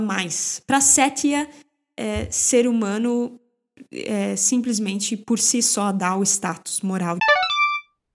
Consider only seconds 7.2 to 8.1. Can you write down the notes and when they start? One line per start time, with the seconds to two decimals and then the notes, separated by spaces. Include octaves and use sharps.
7.21 A5
7.28 D5
7.35 F#5
7.43 E6
7.50 D6